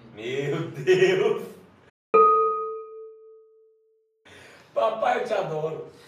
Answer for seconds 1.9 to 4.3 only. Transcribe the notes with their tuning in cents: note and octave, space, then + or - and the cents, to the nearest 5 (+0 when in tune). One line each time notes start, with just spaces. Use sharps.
A4 +5